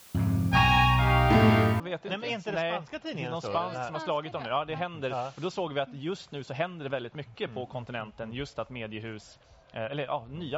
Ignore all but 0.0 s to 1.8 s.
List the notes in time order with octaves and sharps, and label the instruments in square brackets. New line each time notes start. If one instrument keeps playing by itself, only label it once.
[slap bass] F2 G#2 C3
[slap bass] B1 [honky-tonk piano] G5 C#6 D#7 [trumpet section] G#5 A#5
[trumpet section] D#4 G4 F5
[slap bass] F#2 [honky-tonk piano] A2 A3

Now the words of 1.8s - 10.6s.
vet inte. Nej, men inte den spanska tidningen Någon spansk som har slagit dem nu. Ja, det händer. Ja. Och då såg vi att just nu så händer det väldigt mycket Mm. på kontinenten. Just att mediehus, eh, eller ja, nya